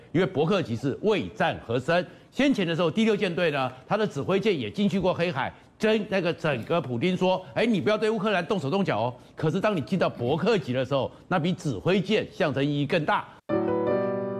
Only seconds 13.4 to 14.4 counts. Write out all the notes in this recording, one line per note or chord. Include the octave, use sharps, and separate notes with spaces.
A2 F#3 D5
B4
B2 G3 D5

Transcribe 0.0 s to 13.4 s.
因为伯克级是为战和生。先前的时候，第六舰队呢，他的指挥舰也进去过黑海，跟那个整个普丁说，哎，你不要对乌克兰动手动脚哦。可是当你进到伯克级的时候，那比指挥舰象征意义更大。